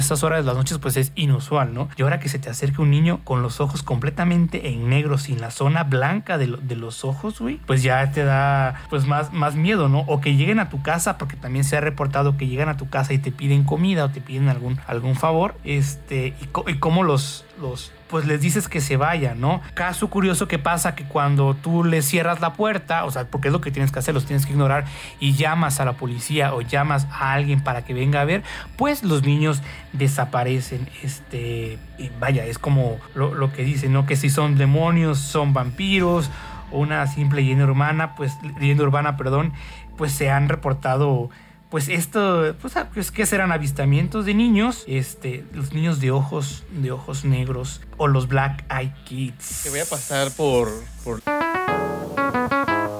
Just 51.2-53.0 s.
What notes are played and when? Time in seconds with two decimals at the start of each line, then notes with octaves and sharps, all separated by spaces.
51.27 D4
51.41 E4
51.54 F#4
51.68 E2 D3 F#3 G#4
52.17 C#4
52.34 B3
52.51 C#4
52.68 G#2 G#3 E4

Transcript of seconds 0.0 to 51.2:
estas horas de las noches, pues es inusual, ¿no? Y ahora que se te acerque un niño con los ojos completamente en negro, sin la zona blanca de, lo- de los ojos, güey, pues ya te da pues más, más miedo, ¿no? O que lleguen a tu casa, porque también se ha reportado que llegan a tu casa y te piden comida o te piden algún, algún favor, este, y, co- y cómo los, pues les dices que se vayan, ¿no? Caso curioso que pasa que cuando tú les cierras la puerta, o sea, porque es lo que tienes que hacer, los tienes que ignorar y llamas a la policía o llamas a alguien para que venga a ver, pues los niños desaparecen, este, vaya, es como lo, lo que dicen, ¿no? Que si son demonios, son vampiros o una simple leyenda urbana, pues leyenda urbana, perdón, pues se han reportado pues esto, pues, ah, pues que serán avistamientos de niños, este, los niños de ojos, de ojos negros o los Black Eyed Kids. Te voy a pasar por, por